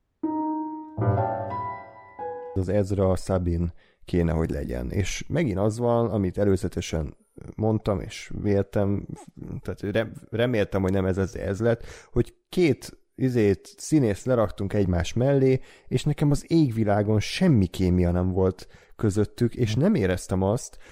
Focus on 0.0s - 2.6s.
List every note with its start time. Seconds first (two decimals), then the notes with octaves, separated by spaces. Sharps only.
0.23 D#4
0.97 A#1 G2
1.16 C#5 E5 F5 G5 A5
1.50 B5
2.19 B4 G#5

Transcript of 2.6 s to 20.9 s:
az Ezra Sabin kéne, hogy legyen. És megint az van, amit előzetesen mondtam, és véltem, tehát reméltem, hogy nem ez, ez, ez lett, hogy két izét, színészt leraktunk egymás mellé, és nekem az égvilágon semmi kémia nem volt közöttük, és nem éreztem azt,